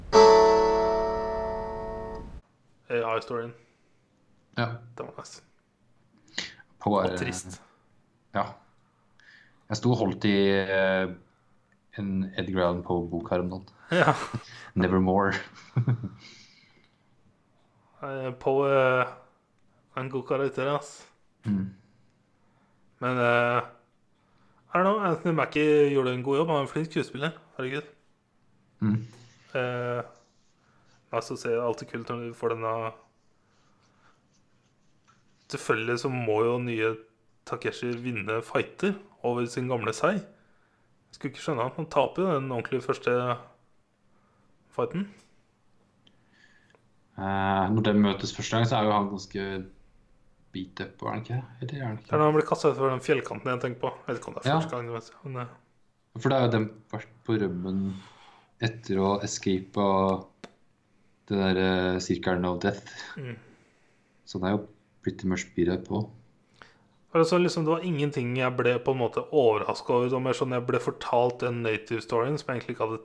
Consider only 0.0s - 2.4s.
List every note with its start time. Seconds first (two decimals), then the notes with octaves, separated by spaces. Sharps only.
0.13 F#3 A3 D4 E4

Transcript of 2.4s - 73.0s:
AI-storyen. Ja. Det var nice. På, Og eh, trist. Ja. Jeg sto og holdt i uh, en Edgar Allan Poe-bok her om dagen. Ja. Nevermore. Eh, Poe eh, er en god karakter, ass. Mm. Men uh, I don't know, Anthony Mackie gjorde en god jobb. Han er en flink skuespiller. Herregud. Mm. Eh, altså, så er det alltid kult når du får denne Selvfølgelig så må jo nye Takeshi vinne fighter over sin gamle sei. Jeg skulle ikke skjønne at han taper jo den ordentlige første fighten. Eh, når det møtes første gang, så er jo han ganske beat up, er han ikke? Eller er han Det er da han blir kasta utfor den fjellkanten jeg tenker på. Jeg vet ikke om det er Ja. første gang. Men, eh, For det er jo den vært på rømmen etter å escape av den der eh, sirkelen of death. Mm. Så han er jo pretty much beat på. Altså, liksom, det var ingenting jeg ble på en måte overraska over. Det var mer sånn jeg ble fortalt den native storyen som jeg egentlig ikke hadde